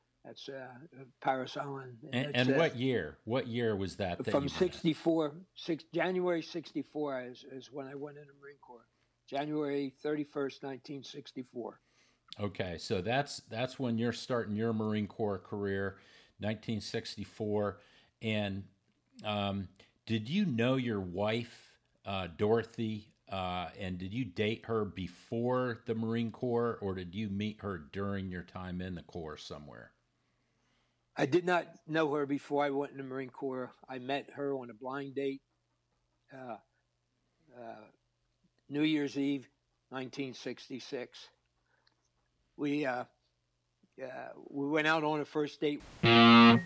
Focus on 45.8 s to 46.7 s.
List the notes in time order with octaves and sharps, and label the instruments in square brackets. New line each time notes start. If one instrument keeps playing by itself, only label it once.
[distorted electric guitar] A#2